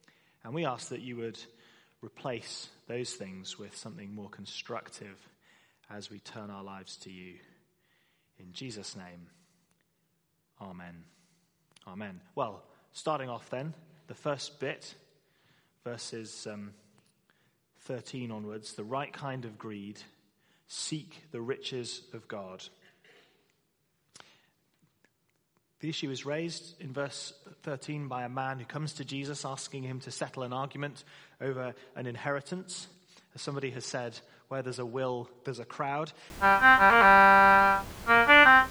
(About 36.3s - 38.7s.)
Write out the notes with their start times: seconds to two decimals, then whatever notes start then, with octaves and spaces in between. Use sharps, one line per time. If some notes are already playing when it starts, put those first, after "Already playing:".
36.42 G3
36.61 C4
36.79 G3
36.90 A#3
37.02 G3
38.08 A#3
38.27 D4
38.45 C4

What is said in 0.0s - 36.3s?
And we ask that you would replace those things with something more constructive as we turn our lives to you. In Jesus' name, Amen. Amen. Well, starting off then, the first bit, verses um, 13 onwards, the right kind of greed, seek the riches of God. The issue is raised in verse 13 by a man who comes to Jesus asking him to settle an argument over an inheritance. As somebody has said, where there's a will, there's a crowd.